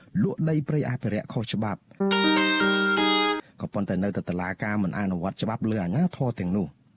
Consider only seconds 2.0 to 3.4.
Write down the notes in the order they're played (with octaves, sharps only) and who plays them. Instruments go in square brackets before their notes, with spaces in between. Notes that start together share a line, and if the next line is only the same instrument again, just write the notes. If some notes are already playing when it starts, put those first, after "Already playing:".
Already playing: [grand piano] G3
[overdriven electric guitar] A#4
[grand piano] D#4
[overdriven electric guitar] C5
[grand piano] G3 [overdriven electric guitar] A#4
[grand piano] D#4 [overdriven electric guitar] G#4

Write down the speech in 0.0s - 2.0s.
លក់ដីព្រៃអភិរក្សខុសច្បាប់